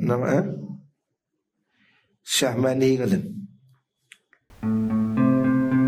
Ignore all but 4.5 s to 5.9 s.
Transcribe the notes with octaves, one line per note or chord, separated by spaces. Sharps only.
A2
A2
C3
C3
C3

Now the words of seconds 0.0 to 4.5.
nama eh? Syahmani.